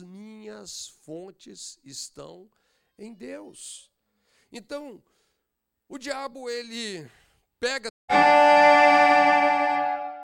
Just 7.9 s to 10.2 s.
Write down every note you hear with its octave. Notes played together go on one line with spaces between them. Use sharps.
D4 F#5 G#5 F6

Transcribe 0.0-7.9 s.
minhas fontes estão em Deus. Então, o diabo ele pega